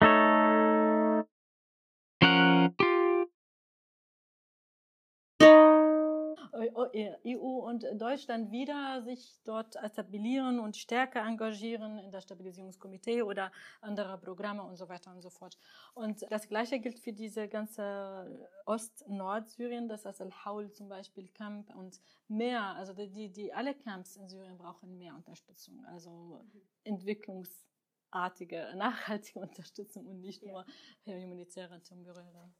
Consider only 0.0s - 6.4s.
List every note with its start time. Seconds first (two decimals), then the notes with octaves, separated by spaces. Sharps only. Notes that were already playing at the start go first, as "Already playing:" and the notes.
0.02 A3 D#4 A4 C#5
2.22 F3 C#4 A#4 F#5 F#6
2.80 F4 G4
5.40 D#4 C#5 D#5 B5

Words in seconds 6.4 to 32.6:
EU und Deutschland wieder sich dort etablieren und stärker engagieren in das Stabilisierungskomitee oder andere Programme und so weiter und so fort. Und das Gleiche gilt für diese ganze Ost-Nord-Syrien, das heißt Al-Haul zum Beispiel Camp und mehr, also die, die alle Camps in Syrien brauchen mehr Unterstützung. Also entwicklungsartige, nachhaltige Unterstützung und nicht nur humanitäre, temporäre.